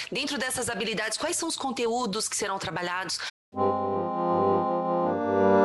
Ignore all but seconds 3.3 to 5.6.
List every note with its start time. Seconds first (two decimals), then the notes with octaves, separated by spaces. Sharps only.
3.55 G2 G#3 C4
3.73 G2
3.92 F3
4.11 F3
4.29 G2
4.47 F3
4.65 F3
4.84 F3
5.02 G2 A#3 D4
5.20 G2
5.39 G3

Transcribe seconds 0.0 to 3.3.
Dentro dessas habilidades, quais são os conteúdos que serão trabalhados?